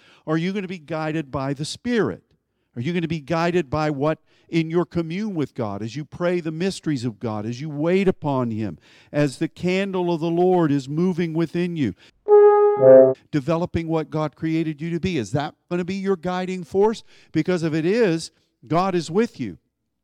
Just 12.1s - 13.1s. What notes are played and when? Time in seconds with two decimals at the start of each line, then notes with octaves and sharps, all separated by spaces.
12.30 G#4
12.80 C3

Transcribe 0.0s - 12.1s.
Or are you going to be guided by the Spirit? Are you going to be guided by what in your commune with God, as you pray the mysteries of God, as you wait upon Him, as the candle of the Lord is moving within you,